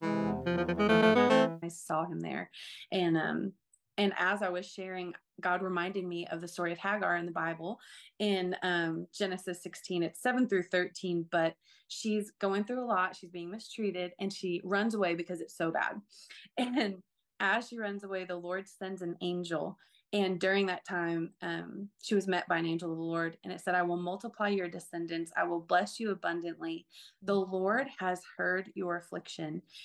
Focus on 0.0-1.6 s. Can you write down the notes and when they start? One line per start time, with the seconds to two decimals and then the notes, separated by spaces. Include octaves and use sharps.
0.02 C3 E3 G#3
0.24 E2
0.44 E2 F3
0.55 F3
0.66 E3 F3
0.76 E3 G#3
0.87 E3 F3 A3
1.01 F3 A3
1.08 G#2
1.15 G#3 B3
1.29 E3 A3 C4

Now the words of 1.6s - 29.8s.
I saw him there. And um, and as I was sharing, God reminded me of the story of Hagar in the Bible in um, Genesis 16. It's 7 through 13, but she's going through a lot. She's being mistreated and she runs away because it's so bad. And as she runs away, the Lord sends an angel And during that time, um, she was met by an angel of the Lord, and it said, I will multiply your descendants. I will bless you abundantly. The Lord has heard your affliction.